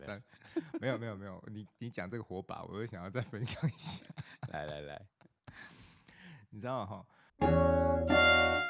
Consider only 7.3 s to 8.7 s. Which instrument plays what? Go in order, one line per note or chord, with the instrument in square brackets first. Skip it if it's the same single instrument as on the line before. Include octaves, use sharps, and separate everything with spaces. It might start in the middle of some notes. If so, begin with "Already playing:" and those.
[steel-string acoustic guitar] E2 C#5 [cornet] C#4 [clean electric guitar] F#4 G#4
[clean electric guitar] D4 D5 D#5 [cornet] F#4 [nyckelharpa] F5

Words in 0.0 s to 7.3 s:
扩，没有没有没有，你你讲这个火把，我又想要再分享一下。来来来，你知道哈，